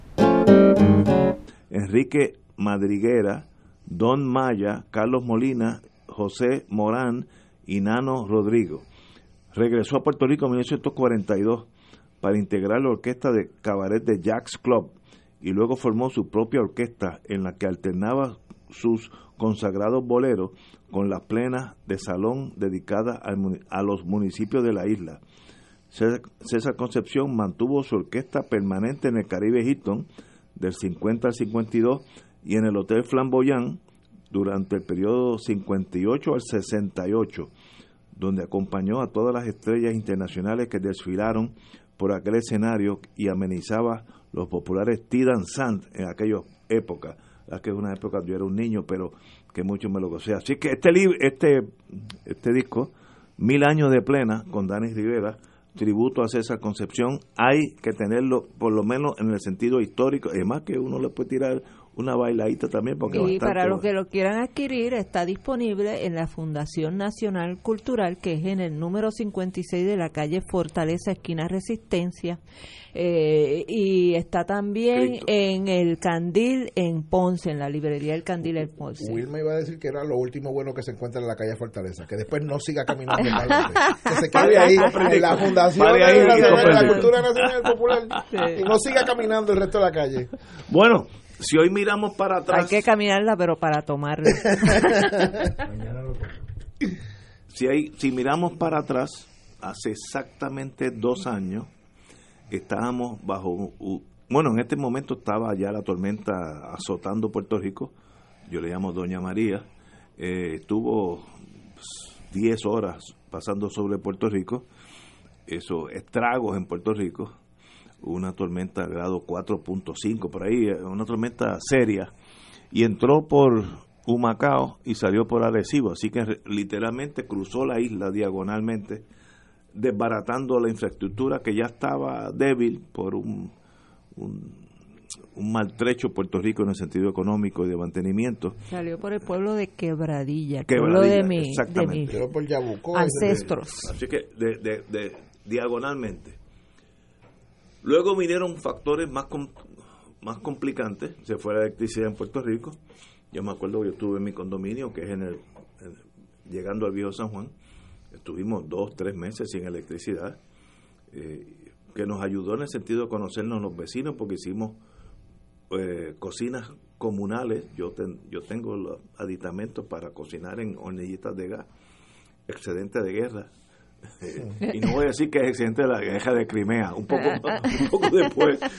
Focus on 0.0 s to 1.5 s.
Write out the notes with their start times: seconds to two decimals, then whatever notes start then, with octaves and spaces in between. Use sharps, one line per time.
0.18 F3 A3 C#4 F4
0.47 G3 C4 D#4
0.76 G2 D#3 G#3
1.06 D2 C#3 F#3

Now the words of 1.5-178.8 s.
Enrique Madriguera, Don Maya, Carlos Molina, José Morán y Nano Rodrigo. Regresó a Puerto Rico en 1942 para integrar la orquesta de cabaret de Jack's Club y luego formó su propia orquesta en la que alternaba sus consagrados boleros con las plenas de salón dedicadas a los municipios de la isla. César Concepción mantuvo su orquesta permanente en el Caribe Hilton del 50 al 52 y en el Hotel Flamboyant durante el periodo 58 al 68, donde acompañó a todas las estrellas internacionales que desfilaron por aquel escenario y amenizaba los populares tea dansant en aquella época, que es una época yo era un niño, pero que mucho me lo gocé. Así que este libro, este, este disco, Mil años de plena, con Dani Rivera, tributo a César Concepción, hay que tenerlo por lo menos en el sentido histórico, además que uno le puede tirar una bailadita también porque Y para los que lo quieran adquirir, está disponible en la Fundación Nacional Cultural, que es en el número 56 de la calle Fortaleza, esquina Resistencia. Eh, y está también Cristo. en el Candil en Ponce, en la librería El Candil en Ponce. Wilma iba a decir que era lo último bueno que se encuentra en la calle Fortaleza, que después no siga caminando en Valverde, que se quede ahí en la Fundación Pare ahí de la comprende. Cultura Nacional Popular Sí. y no siga caminando el resto de la calle. Bueno, si hoy miramos para Hay atrás, que caminarla, pero para tomarla. si, hay, si miramos para atrás, hace exactamente dos años, estábamos bajo, bueno, en este momento estaba ya la tormenta azotando Puerto Rico, yo le llamo Doña María, eh, estuvo pues, 10 horas pasando sobre Puerto Rico, eso, estragos en Puerto Rico, una tormenta grado 4.5 por ahí, eh, una tormenta seria, y entró por Humacao y salió por Arecibo, así que literalmente cruzó la isla diagonalmente desbaratando la infraestructura que ya estaba débil por un, un, maltrecho Puerto Rico en el sentido económico y de mantenimiento. Salió por el pueblo de Quebradilla, pueblo de, mi, ancestros. Así que de, diagonalmente. Luego vinieron factores más, más complicantes, se fue la electricidad en Puerto Rico. Yo me acuerdo que yo estuve en mi condominio, que es en el, llegando al viejo San Juan, estuvimos dos, tres meses sin electricidad, eh, que nos ayudó en el sentido de conocernos los vecinos, porque hicimos eh, cocinas comunales. Yo, yo tengo los aditamentos para cocinar en hornillitas de gas, excedente de guerra. Y no voy a decir que es excedente de la guerra de Crimea, un poco, un poco después,